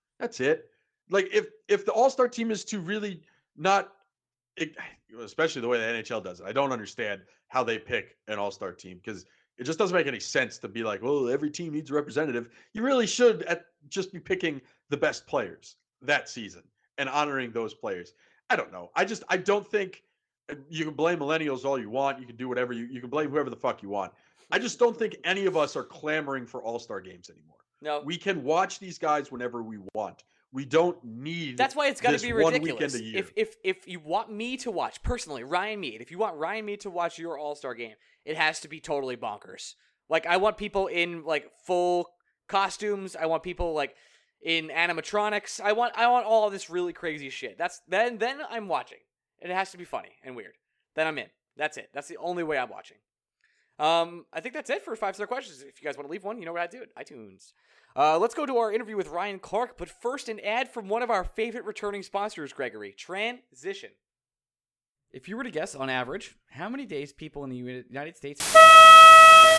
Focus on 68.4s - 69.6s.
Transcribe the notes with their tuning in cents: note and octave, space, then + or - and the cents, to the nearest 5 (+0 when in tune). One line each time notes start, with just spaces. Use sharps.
E5 -35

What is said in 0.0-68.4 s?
That's it. Like if if the all-star team is to really not it, especially the way the NHL does it. I don't understand how they pick an all-star team because it just doesn't make any sense to be like, well, every team needs a representative. You really should at, just be picking the best players that season and honoring those players. I don't know. I just I don't think you can blame millennials all you want. You can do whatever you you can blame whoever the fuck you want. I just don't think any of us are clamoring for all-star games anymore. No, We can watch these guys whenever we want. We don't need That's why it's got to be one ridiculous. weekend a year. If if if you want me to watch personally, Ryan Mead, if you want Ryan Mead to watch your All Star game, it has to be totally bonkers. Like I want people in like full costumes. I want people like in animatronics. I want I want all this really crazy shit. That's then then I'm watching. It has to be funny and weird. Then I'm in. That's it. That's the only way I'm watching. Um, I think that's it for five star questions. If you guys want to leave one, you know what I do. It. iTunes. Uh, let's go to our interview with Ryan Clark, but first, an ad from one of our favorite returning sponsors, Gregory Transition. If you were to guess on average how many days people in the United States